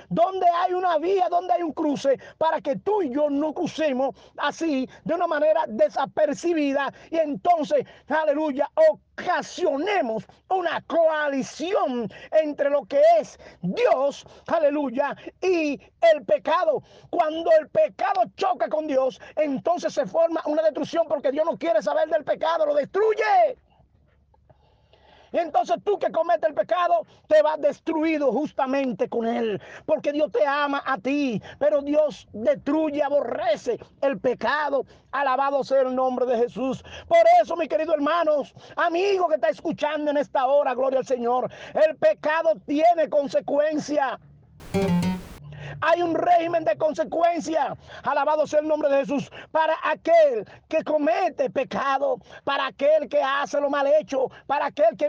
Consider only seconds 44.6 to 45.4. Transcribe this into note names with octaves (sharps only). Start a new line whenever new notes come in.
G3
F#3
F3
F#3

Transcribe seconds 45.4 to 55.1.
Hay un régimen de consecuencia. Alabado sea el nombre de Jesús. Para aquel que comete pecado, para aquel que hace lo mal hecho, para aquel que